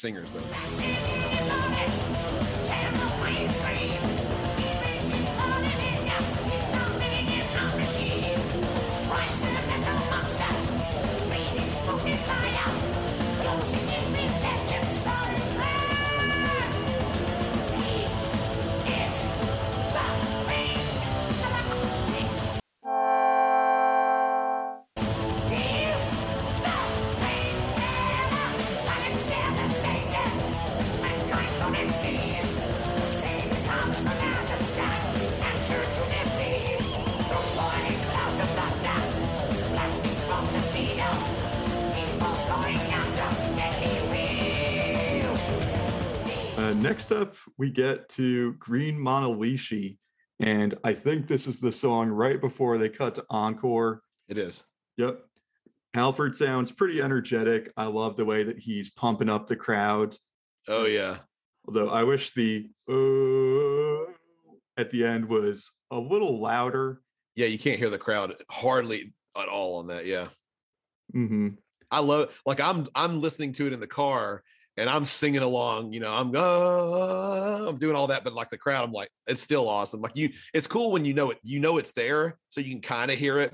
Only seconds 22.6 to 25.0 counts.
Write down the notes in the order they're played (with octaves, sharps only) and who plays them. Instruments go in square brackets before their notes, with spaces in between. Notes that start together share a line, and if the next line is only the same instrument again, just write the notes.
[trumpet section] A3 C4 F#5 G5